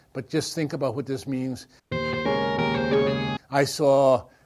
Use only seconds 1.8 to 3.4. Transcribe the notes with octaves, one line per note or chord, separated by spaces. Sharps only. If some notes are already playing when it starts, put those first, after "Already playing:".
D#2 C5
C5
C#3 G#3 C#4 A#4
D#2 A#4
C5
C#3 G#3 C#4 C#5
G#4